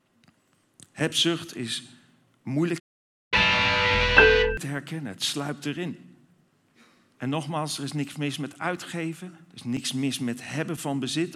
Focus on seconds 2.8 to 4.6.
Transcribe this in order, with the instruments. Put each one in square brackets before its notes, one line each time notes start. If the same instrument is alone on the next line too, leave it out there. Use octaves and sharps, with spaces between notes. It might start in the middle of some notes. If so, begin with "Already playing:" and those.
[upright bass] E1 F#2 [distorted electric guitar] B4 A5
[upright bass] E1
[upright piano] A4 G6 E7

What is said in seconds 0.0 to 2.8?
Hebzucht is moeilijk